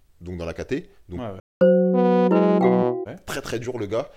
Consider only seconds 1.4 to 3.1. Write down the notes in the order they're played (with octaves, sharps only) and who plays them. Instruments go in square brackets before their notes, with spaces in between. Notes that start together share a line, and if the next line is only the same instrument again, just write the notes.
[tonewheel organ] F#3 [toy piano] C5
[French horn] B3
[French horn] G#3 [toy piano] E4 B4
[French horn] B2 [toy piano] F#4 F5 G5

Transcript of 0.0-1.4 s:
donc dans la KT. Donc